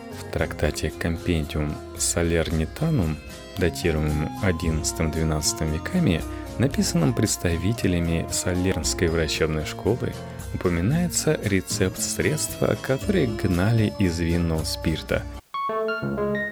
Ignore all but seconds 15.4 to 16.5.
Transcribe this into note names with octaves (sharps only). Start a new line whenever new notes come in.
C#6
A3
F6
C#2
G#3
A#6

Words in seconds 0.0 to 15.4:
В трактате «Компендиум Salernitанум», датируемом XI-XII веками, написанном представителями Салернской врачебной школы, упоминается рецепт средства, которые гнали из винного спирта,